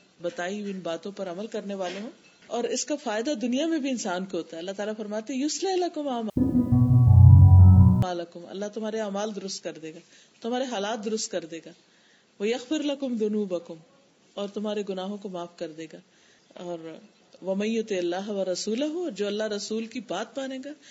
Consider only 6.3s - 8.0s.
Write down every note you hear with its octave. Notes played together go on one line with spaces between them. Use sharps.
B3
B3
B2
B2
F#2
C#3
F#2
F#3
B2